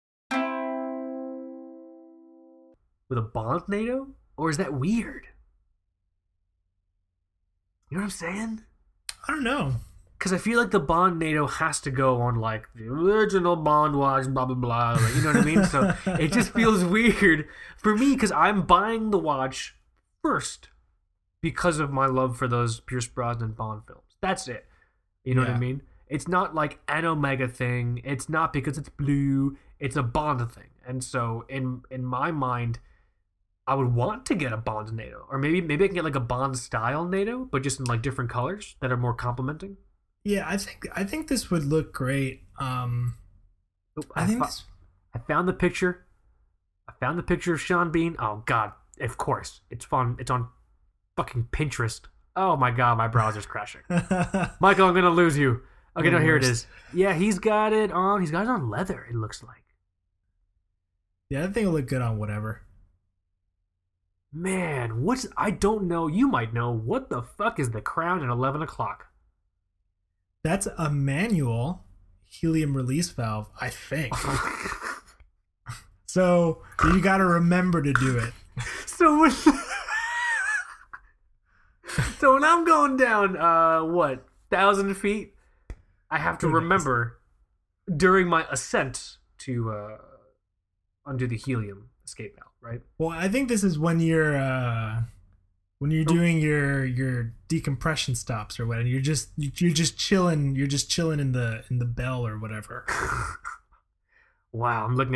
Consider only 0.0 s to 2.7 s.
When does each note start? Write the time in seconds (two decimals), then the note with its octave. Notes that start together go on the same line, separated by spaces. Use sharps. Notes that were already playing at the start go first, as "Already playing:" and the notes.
0.31 C4 E4